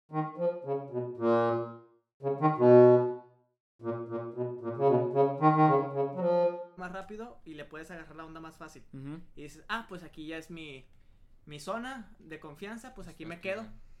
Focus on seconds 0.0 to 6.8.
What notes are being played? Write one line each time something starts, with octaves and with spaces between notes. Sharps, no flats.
D#3
F3
C#3
B2
A#2
C#3
D#3
B2
A#2
A#2
B2
A#2
C#3
B2
C#3
D#3
D#3
C#3
C#3
F#3
F3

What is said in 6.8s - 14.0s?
más rápido y le puedes agarrar la onda más fácil. Y dices, ah, pues aquí ya es mi, mi zona de confianza, pues aquí me quedo.